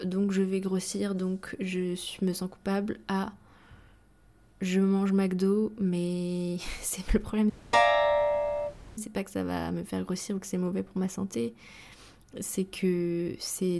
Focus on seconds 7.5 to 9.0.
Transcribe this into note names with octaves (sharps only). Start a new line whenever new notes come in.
D5 E5 F5 G#5 A#5